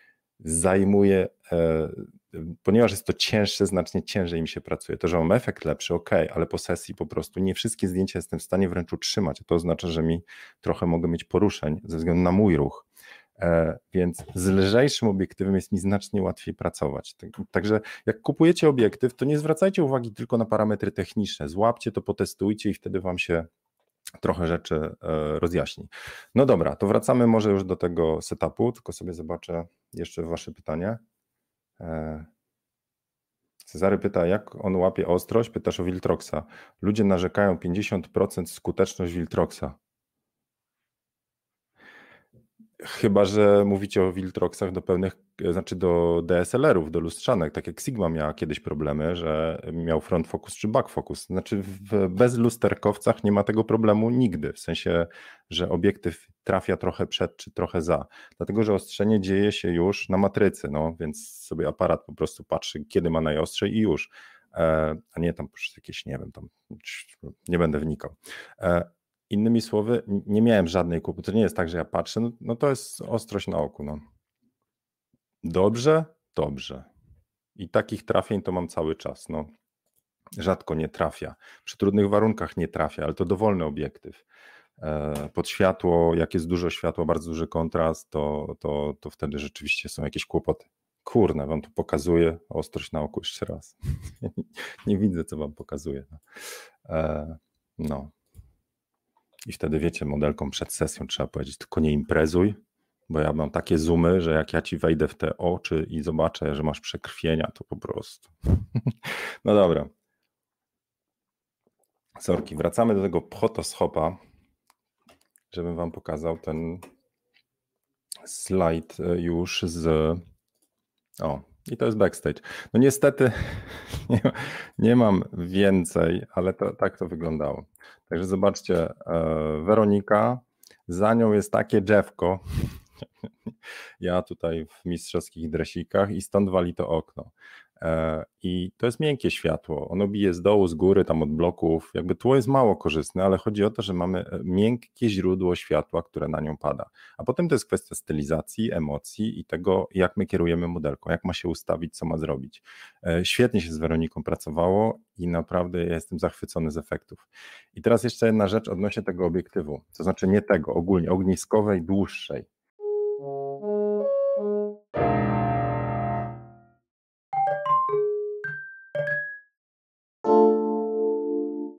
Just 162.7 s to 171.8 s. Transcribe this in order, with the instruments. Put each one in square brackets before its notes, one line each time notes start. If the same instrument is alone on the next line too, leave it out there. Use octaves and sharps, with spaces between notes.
[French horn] G#4
C#3
G#3
C#5
G#3
[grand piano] E1 C#2 D#4 A#4 D5
[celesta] G5
D5
C6
G#4
G6
D5
G#6
[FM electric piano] A3 D4 F4 A4